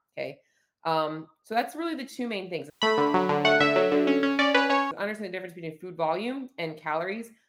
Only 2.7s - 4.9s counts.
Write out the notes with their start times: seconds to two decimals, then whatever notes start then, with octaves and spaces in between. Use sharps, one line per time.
2.82 A3 B5
2.98 D3
3.14 F#3
3.29 D3
3.45 A3 F#5
3.60 D3 E5
3.76 F#3
3.92 D3
4.07 C#4
4.23 C#4
4.39 C#4 D5
4.54 C#4 B4
4.70 C#4 C#5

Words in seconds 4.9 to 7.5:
Understand the difference between food volume and calories.